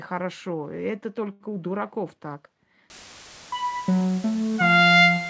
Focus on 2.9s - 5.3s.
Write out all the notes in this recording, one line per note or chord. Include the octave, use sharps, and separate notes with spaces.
B5
F#3
A3
F3 F5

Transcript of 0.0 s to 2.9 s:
хорошо. Это только у дураков так.